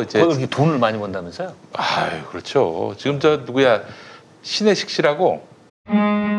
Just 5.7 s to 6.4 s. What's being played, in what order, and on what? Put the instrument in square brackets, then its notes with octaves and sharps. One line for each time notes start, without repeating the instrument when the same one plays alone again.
[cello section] G#3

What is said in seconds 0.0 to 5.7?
이제 그렇게 돈을 많이 번다면서요? 아유 그렇죠. 지금 저 누구야 신혜식 씨라고